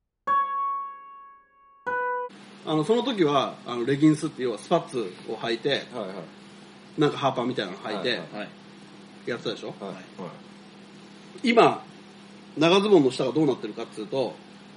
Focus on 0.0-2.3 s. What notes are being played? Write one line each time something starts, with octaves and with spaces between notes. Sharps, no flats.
C#5
B4